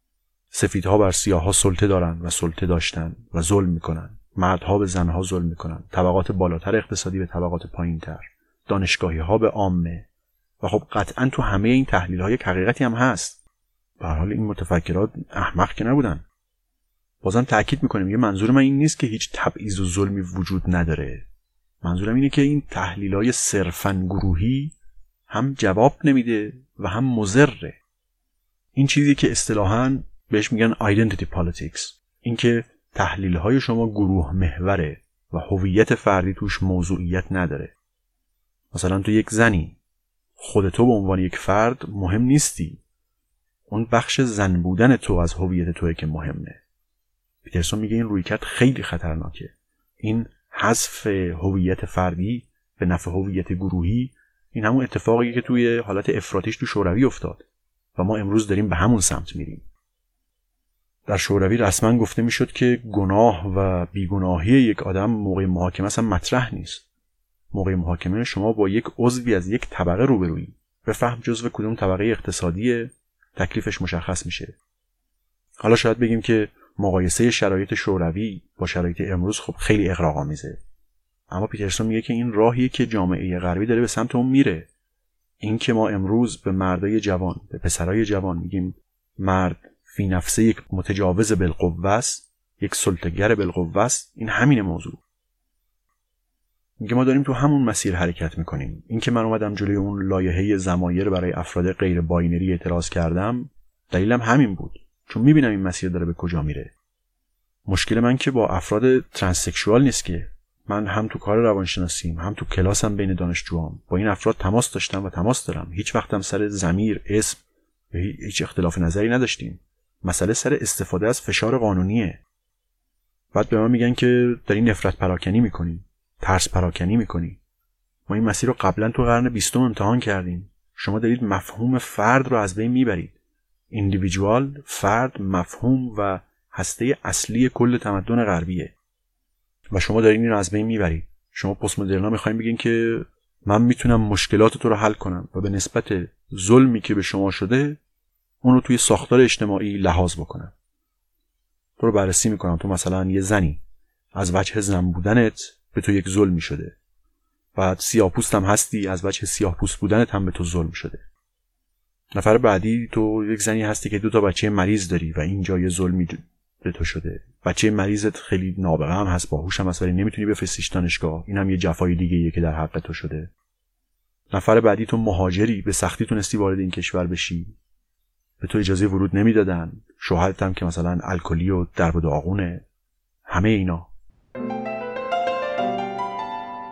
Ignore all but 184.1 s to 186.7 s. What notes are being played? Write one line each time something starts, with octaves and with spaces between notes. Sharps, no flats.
B2 A3 C5
G5
E5
B4
C5
F5
C5
D5
B2 G3 F5
G5
B5
A5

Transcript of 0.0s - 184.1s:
سفیدها بر سیاهها سلطه دارن و سلطه داشتن و ظلم می‌کنن. مردها به زنها ظلم می‌کنن. طبقات بالاتر اقتصادی به طبقات پایینتر. دانشگاهی ها به عامه. و خب قطعا تو همه این تحلیل های حقیقتی هم هست. به حال این متفکرات احمق که نبودن. بازم تاکید می‌کنیم یه منظور من این نیست که هیچ تبعیض و ظلمی وجود نداره. منظورم اینه که این تحلیل های صرفا گروهی هم جواب نمیده و هم مزره این چیزی که اصطلاحا بهش میگن identity politics. اینکه تحلیل های شما گروه محوره و هویت فردی توش موضوعیت نداره. مثلا تو یک زنی. خود تو به عنوان یک فرد مهم نیستی. اون بخش زن بودن تو از هویت توی که مهمه. پیترسون میگه این رویکرد خیلی خطرناکه. این حذف هویت فردی به نفع هویت گروهی این همون اتفاقی که توی حالت افراتیش تو شوروی افتاد. و ما امروز داریم به همون سمت میریم. در شوروی رسما گفته می‌شد که گناه و بیگناهی یک آدم موقع محاکمه اصلا مطرح نیست. موقع محاکمه شما با یک عضوی از یک طبقه روبرویی. فهم جزو کدوم طبقه اقتصادی تکلیفش مشخص میشه. حالا شاید بگیم که مقایسه شرایط شوروی با شرایط امروز خب خیلی آمیزه اما پیترسون میگه که این راهیه که جامعه غربی داره به سمت اون میره. این که ما امروز به مردای جوان به پسرای جوان میگیم مرد فی نفسه یک متجاوز بالقوه است یک سلطه‌گر بالقوه است این همین موضوع. میگه ما داریم تو همون مسیر حرکت می‌کنیم. اینکه من اومدم جلوی اون لایحه ضمایر برای افراد غیر binary اعتراض کردم دلیلم همین بود. چون می‌بینم این مسیر داره به کجا میره. مشکل من که با افراد transsexual نیست که. من هم تو کار روانشناسیم هم تو کلاسم بین دانشجوام. با این افراد تماس داشتم و تماس دارم. هیچ وقتم سر زمیر اسم هیچ اختلاف نظری نداشتیم. مسئله سر استفاده از فشار قانونیه. بعد به ما میگن که داری نفرت پراکنی می‌کنی ترس پراکنی می‌کنی. ما این مسیر رو قبلا تو قرن بیستم امتحان کردیم. شما دارید مفهوم فرد رو از بین می‌برید. ایندیویدوال فرد مفهوم و هسته اصلی کل تمدن غربیه. و شما دارین این رو از بین می‌برید. شما پست مدرنا می‌خوایم بگین که من می‌تونم مشکلات تو رو حل کنم و به نسبت ظلمی که به شما شده اون رو توی ساختار اجتماعی لحاظ بکنم. تو رو بررسی می‌کنم. تو مثلا یه زنی. از وجه زن بودنت به تو یک ظلمی شده. بعد سیاپوست هم هستی از وجه سیاپوست بودنت هم به تو ظلم شده. نفر بعدی تو یک زنی هستی که دو تا بچه مریض داری و اینجا یه ظلمی به تو شده. بچه مریضت خیلی نابغه هم هست باهوش هم هست ولی نمی‌تونی بفرستیش دانشگاه. این هم یه جفای دیگه که در حق تو شده. نفر بعدی تو مهاجری. به سختی تونستی وارد این کشور بشی. به تو اجازه ورود نمی‌دادن. شوهرت هم که مثلا الکلی و درب داغونه همه اینا.